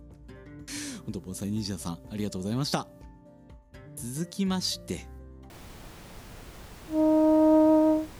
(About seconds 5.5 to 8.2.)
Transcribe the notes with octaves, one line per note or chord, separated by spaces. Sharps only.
D#4